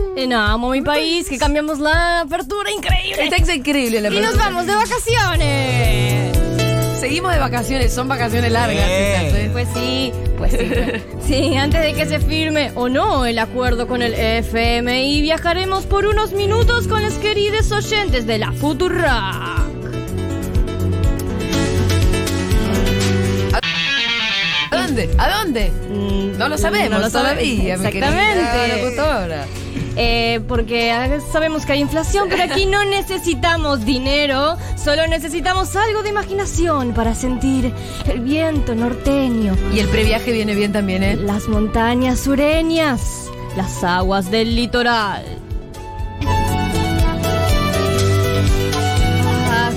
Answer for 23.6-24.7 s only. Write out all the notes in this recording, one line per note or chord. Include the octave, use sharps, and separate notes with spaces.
E3
E3
C#4
A#3
A#3
A3
G3
E3
D3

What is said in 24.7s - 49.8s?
dónde? ¿A dónde? Mm, No lo sabemos no lo Exactamente. Eh, porque sabemos que hay inflación, pero aquí no necesitamos dinero, solo necesitamos algo de imaginación para sentir el viento norteño, Y el previaje viene bien también, ¿eh? las montañas sureñas, las aguas del litoral. Ah,